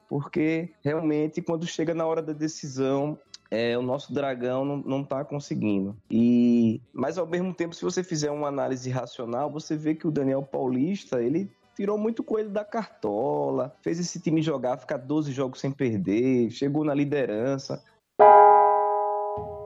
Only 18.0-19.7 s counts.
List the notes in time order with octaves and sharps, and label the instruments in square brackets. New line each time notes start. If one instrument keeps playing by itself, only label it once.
[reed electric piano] G#4 D#5 F5 G5 G#5 B5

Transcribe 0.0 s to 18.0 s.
Porque realmente, quando chega na hora da decisão, é, o nosso dragão não, não tá conseguindo. E, mas ao mesmo tempo, se você fizer uma análise racional, você vê que o Daniel Paulista, ele tirou muito coelho da cartola, fez esse time jogar, ficar 12 jogos sem perder, chegou na liderança.